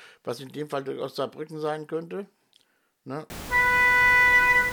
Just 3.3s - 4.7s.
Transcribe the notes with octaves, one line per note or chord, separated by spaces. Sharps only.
B4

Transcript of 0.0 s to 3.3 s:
was in dem Fall durchaus Saarbrücken sein könnte. Ne?